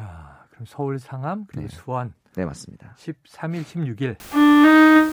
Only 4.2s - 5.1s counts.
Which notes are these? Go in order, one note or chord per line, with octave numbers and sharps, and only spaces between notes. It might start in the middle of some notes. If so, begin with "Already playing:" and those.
D4
D#4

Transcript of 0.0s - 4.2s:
야, 그럼 서울 상암 그리고 네. 수원 네 맞습니다. 13일, 16일.